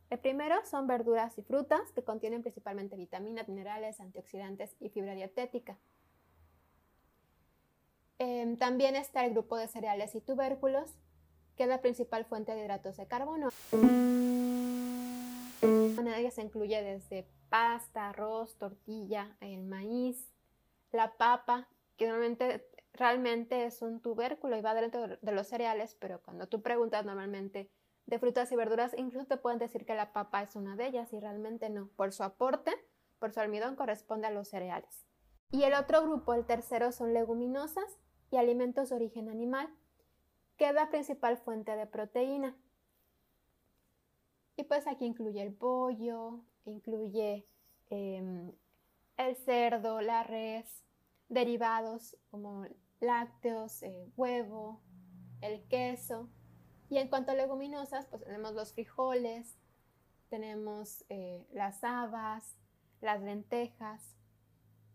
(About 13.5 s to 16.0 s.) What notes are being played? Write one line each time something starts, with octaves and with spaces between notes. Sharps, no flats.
A3
B3
A3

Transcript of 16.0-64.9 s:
En ella se incluye desde pasta, arroz, tortilla, el maíz, la papa, que normalmente realmente es un tubérculo y va dentro de los cereales, pero cuando tú preguntas normalmente de frutas y verduras, incluso te pueden decir que la papa es una de ellas y realmente no. Por su aporte, por su almidón, corresponde a los cereales. Y el otro grupo, el tercero, son leguminosas y alimentos de origen animal, que es la principal fuente de proteína. Y pues aquí incluye el pollo, incluye em, el cerdo, la res, derivados como lácteos, eh, huevo, el queso. Y en cuanto a leguminosas, pues tenemos los frijoles, tenemos eh, las habas, las lentejas,